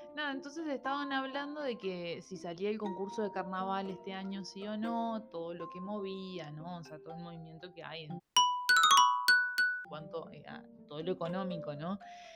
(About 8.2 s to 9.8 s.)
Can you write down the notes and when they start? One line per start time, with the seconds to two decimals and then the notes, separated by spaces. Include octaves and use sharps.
8.37 B5
8.69 F#6
8.77 E6
8.83 D#6
8.91 C#6
8.97 B5
9.28 F#6
9.58 F#6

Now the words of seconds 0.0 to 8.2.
nada, entonces estaban hablando de que si salía el concurso de carnaval este año, sí o no, todo lo que movía, ¿no? O sea, todo el movimiento que hay en